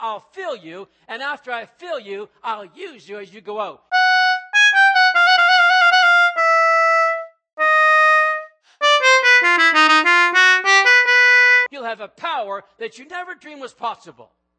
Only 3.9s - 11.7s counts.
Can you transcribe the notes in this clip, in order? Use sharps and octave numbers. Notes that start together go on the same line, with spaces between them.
F#5
G#5
G5
F#5
F5
F#5
F5
F#5
F5
F#5
F5
F#5
F5
E5
D#5
D5
C5
B4
F4
E4
D#4
D#4
F4
F#4
G4
B4
B4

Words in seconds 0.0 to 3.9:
I'll fill you. And after I fill you, I'll use you as you go out.